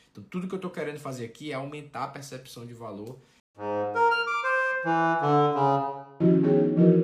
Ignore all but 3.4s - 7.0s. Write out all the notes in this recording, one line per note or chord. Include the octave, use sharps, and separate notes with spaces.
G#2
A#4
F6
D6
C5
E3
D3
C#3
D#3 F3 C#4 E4 F#4 G4
B3 D#4 G#4 C#5 G5
E3 F3 E4 F#4 A#4 B4